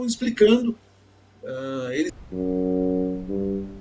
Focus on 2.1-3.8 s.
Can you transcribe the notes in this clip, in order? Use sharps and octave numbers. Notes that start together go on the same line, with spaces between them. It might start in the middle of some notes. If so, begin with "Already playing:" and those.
F#2
G2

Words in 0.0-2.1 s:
explicando uh, ele